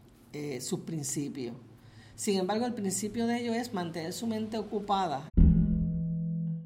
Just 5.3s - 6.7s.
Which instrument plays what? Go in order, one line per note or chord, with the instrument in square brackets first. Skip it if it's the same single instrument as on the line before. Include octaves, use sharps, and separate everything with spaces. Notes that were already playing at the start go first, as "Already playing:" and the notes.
[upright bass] E3 G#3